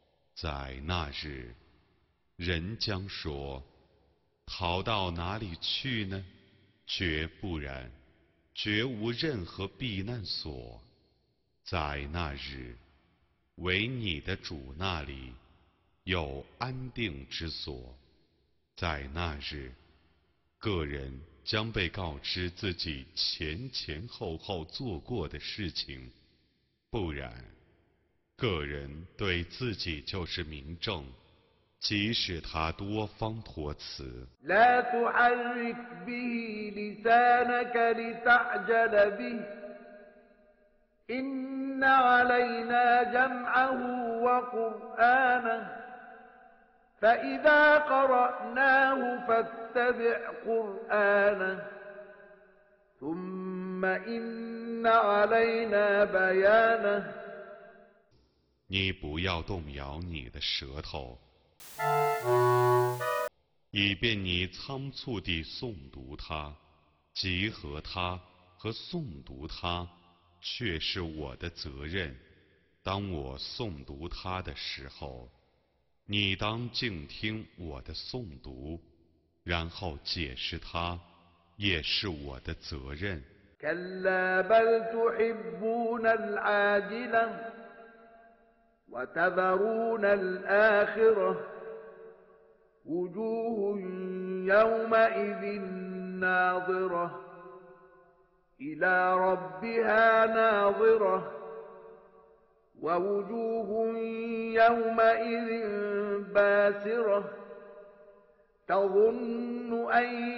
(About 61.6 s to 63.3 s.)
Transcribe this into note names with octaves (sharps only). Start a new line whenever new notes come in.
D3 E5 F5 A5
B2 F#4
B4 D5 D#5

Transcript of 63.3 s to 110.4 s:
以便你仓促地诵读它，集合它和诵读它，却是我的责任。当我诵读它的时候，你当静听我的诵读，然后解释它，也是我的责任。ووجوه يومئذ باسرة تظن أن